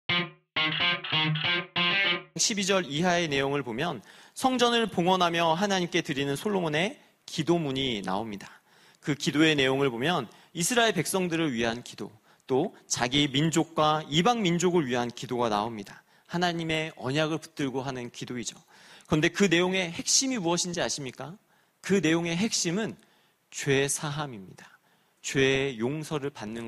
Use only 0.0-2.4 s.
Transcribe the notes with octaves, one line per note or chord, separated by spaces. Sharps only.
F3
D#3
F3
D#3
F3
F3
G3
F3